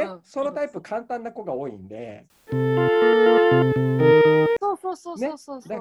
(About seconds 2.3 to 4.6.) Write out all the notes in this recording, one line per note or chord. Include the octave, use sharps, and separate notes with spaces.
C3 A4
F4
A#3
F4
C3
C3
D#3 A#4
D#3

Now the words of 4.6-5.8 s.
そうそうそうそうそうそう。